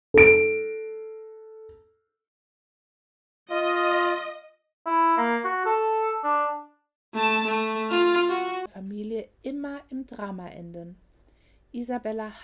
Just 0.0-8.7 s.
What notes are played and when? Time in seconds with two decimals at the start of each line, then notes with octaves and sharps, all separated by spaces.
0.14 A4 D7
3.51 F4 D#5
4.86 E4
5.17 A#3
5.44 F#4
5.66 A4
6.24 D4
7.14 A3 A5
7.44 A3
7.90 F4 F6
8.30 F#4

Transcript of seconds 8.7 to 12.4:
Familie immer im Drama enden? Isabella